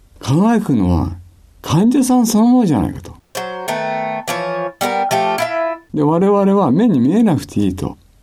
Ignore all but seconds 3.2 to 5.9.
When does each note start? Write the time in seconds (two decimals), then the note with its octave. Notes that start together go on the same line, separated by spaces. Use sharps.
3.35 F#3 C5
3.68 D#3 A3 B3
4.28 E3 F3 C#5
4.81 G3 B3 D#4 A#4
5.11 F3 A3 G4 F5
5.38 E4 F4 E5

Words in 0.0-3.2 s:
輝くのは患者さんそのものじゃないかと。